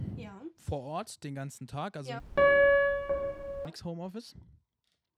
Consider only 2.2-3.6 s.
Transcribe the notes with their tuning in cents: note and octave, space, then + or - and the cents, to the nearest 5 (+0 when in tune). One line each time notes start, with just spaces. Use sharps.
C#5 +25
C#5 +5